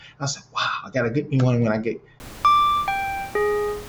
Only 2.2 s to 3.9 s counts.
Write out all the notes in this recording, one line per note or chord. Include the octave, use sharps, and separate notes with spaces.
D6
G5
G#4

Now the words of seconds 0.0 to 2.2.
I said, "Wow, I gotta get me one when I get